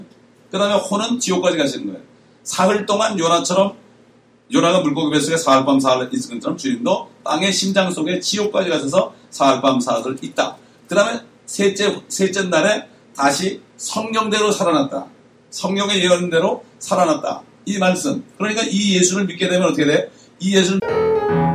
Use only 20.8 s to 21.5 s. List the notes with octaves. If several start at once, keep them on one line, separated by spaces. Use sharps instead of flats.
A#4
E1 A4
G#4
E2 C#3 E3